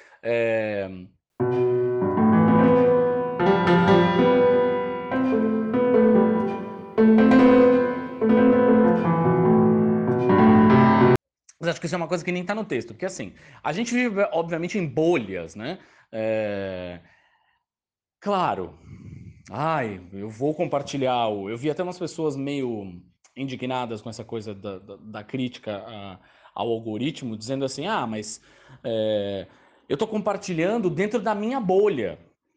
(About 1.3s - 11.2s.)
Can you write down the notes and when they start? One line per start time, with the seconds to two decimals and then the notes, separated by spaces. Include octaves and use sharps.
1.40 B2
2.01 G2
2.17 A2
2.32 E3
2.48 B3
2.59 C4
2.64 B3
3.39 F3
3.46 G3
3.67 F3
3.88 G3
4.19 B3
5.11 C4
5.32 A3
5.74 B3
5.94 A3
6.15 G3
6.98 A3
7.18 C4
7.31 C4
7.39 B3
8.21 A3
8.29 B3
8.37 C4
8.53 B3
8.68 A3
8.84 F3
9.04 E3
9.25 B2
9.45 A2
10.07 B2
10.29 G2
10.39 A2
10.70 C3
11.01 B2